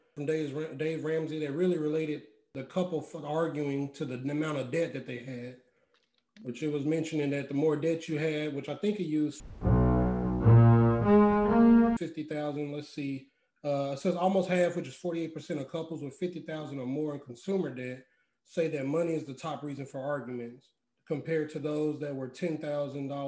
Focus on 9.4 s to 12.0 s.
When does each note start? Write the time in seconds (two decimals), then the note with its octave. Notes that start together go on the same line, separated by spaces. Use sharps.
9.63 B1
10.43 A#2
11.04 G#3
11.47 A#3